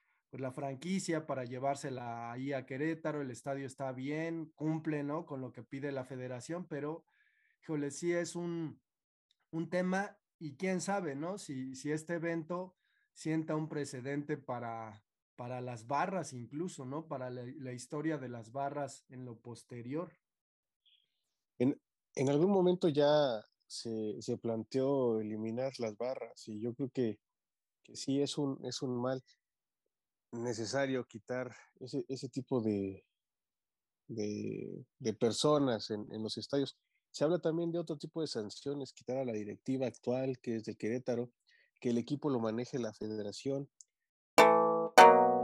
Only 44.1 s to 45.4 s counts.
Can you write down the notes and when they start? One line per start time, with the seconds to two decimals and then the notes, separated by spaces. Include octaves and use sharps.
44.38 E3 A3
44.98 B2 F#3 A#3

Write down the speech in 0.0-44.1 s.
pues la franquicia para llevársela ahí a Querétaro, el estadio está bien, cumple, ¿no? Con lo que pide la federación, pero, híjole, sí es un, un tema y quién sabe, ¿no? Si, si este evento sienta un precedente para, para las barras incluso, ¿no? Para la, historia de las barras en lo posterior. En, en algún momento ya se, se, planteó eliminar las barras y yo creo que, que sí es un, es un mal necesario quitar ese, ese tipo de, de, de personas en, en, los estadios. Se habla también de otro tipo de sanciones, quitar a la directiva actual, que es de Querétaro, que el equipo lo maneje la federación